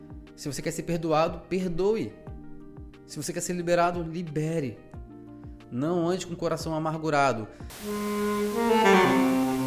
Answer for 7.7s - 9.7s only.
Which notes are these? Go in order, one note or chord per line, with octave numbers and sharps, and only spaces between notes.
G#3
A#3
A3
G3
F#3
C3
C3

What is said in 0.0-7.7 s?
Se você quer ser perdoado, perdoe. Se você quer ser liberado, libere. Não ande com o coração amargurado.